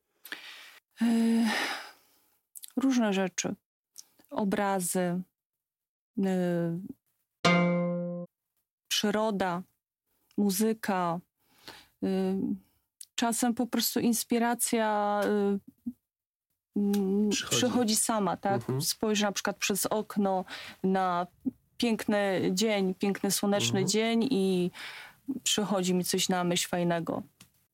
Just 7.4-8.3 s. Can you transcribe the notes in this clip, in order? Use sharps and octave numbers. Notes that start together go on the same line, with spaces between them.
F3 C5 F5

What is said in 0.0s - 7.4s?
E, różne rzeczy. Obrazy, e,